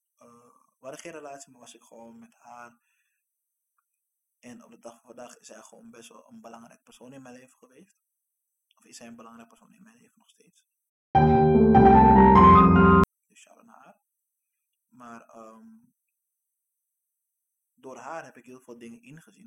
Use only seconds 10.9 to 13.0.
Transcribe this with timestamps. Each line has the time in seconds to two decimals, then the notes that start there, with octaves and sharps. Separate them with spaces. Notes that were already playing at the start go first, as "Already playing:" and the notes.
11.15 D#2 G5
11.35 D#2
11.54 A3
11.75 C2 G5
11.85 G5
11.94 A#3 A5
12.15 G3 A#5
12.35 F2 C6
12.55 F2 D#6
12.75 G3 F6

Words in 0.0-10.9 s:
Uh, we hadden geen relatie, maar was ik gewoon met haar. En op de dag van vandaag is zij gewoon best wel een belangrijk persoon in mijn leven geweest. Of is zij een belangrijk persoon in mijn leven nog steeds.